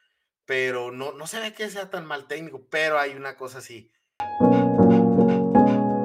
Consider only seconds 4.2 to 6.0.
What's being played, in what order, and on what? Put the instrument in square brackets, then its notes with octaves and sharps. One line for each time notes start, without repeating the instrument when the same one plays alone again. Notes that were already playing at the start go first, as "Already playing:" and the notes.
Already playing: [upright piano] G#5
B2 F#3 A#3 C#4
A#2 F#3 A#3 C#4
C#3 F#3 A#3 C#4
B2 G#3 C#4 G#5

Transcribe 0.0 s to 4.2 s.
pero no, no se ve que sea tan mal técnico, pero hay una cosa así,